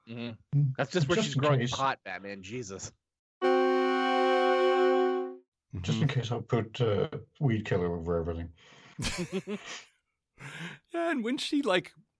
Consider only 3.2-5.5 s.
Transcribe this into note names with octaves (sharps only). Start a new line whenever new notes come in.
C4 F#4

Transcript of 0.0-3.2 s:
Mhm. That's just where Just she's growing case. pot, Batman. Jesus.